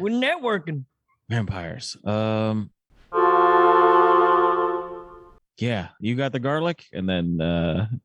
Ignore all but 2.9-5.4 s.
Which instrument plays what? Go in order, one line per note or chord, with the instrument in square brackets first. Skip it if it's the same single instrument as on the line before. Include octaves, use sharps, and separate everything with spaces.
[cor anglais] F3 [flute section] F4 F#4 A4